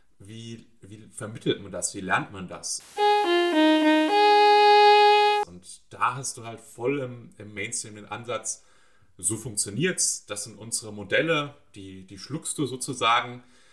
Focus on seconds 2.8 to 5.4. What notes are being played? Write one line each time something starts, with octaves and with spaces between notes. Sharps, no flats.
G#4
F4
D#4
D#4
G#4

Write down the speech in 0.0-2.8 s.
wie, wie vermittelt man das, wie lernt man das?